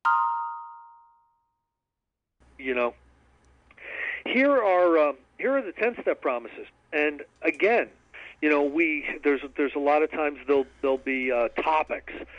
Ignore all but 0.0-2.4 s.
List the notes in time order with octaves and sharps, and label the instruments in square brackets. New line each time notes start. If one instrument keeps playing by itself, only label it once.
[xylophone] A#5 C6 D#6 F6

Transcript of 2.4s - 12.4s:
You know, here are um, here are the ten step promises, and again, you know, we there's there's a lot of times there'll there'll be uh, topics